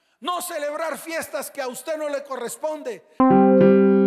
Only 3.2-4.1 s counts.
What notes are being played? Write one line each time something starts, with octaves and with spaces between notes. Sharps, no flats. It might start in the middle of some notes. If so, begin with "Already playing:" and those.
Already playing: C4
G3
G3